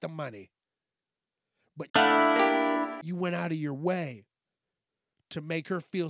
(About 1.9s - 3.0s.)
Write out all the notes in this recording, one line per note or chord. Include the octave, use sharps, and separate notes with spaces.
A3 D4 E4 F5 F#5
A#3 G4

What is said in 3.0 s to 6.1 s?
you went out of your way to make her feel